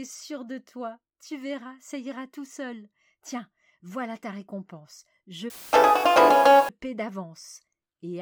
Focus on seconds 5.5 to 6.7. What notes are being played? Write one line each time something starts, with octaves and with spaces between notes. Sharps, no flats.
C#3 E3 G3 A4
G#4
F#4
F4
D3 F3 G#3 B3 E4
C#4
C#4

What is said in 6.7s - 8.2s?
paie d'avance. Et